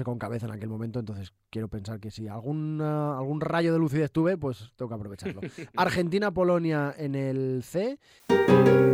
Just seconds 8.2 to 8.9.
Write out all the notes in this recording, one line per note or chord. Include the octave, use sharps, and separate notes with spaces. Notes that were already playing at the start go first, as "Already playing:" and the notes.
G4 A#4
C3 G3 C#4 G#4 C5
A#4 C#5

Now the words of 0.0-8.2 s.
con cabeza en aquel momento, entonces quiero pensar que si algún, algún rayo de lucidez tuve, pues tengo que aprovecharlo. Argentina-Polonia en el C